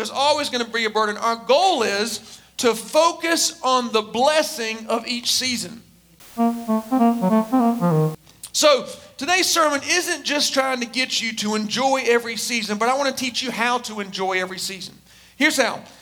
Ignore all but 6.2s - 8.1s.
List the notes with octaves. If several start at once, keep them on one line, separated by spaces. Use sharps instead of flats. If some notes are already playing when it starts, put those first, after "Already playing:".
A#3
A3
C4
A#3
F#3
A3
C4
A#3
F3
D#3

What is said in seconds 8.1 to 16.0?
So, today's sermon isn't just trying to get you to enjoy every season, but I want to teach you how to enjoy every season. Here's how